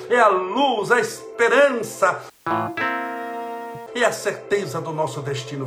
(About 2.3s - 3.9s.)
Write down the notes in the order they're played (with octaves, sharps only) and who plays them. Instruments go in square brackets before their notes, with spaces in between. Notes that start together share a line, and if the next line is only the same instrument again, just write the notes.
[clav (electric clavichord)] A2 E3 [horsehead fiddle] E4 F4
[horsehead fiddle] A#3 A#4 [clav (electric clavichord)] C4 E4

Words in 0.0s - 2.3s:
é a luz, a esperança